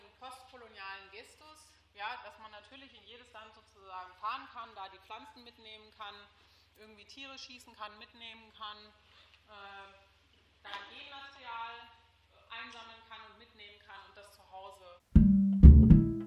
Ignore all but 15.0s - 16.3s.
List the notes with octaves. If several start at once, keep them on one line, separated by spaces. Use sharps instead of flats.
G3
D2 C3
G#3 E4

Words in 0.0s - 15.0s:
einen postkolonialen Gestus, ja, dass man natürlich in jedes Land sozusagen fahren kann, da die Pflanzen mitnehmen kann, irgendwie Tiere schießen kann, mitnehmen kann, äh, dann Genmaterial äh, einsammeln kann und mitnehmen kann und das zu Hause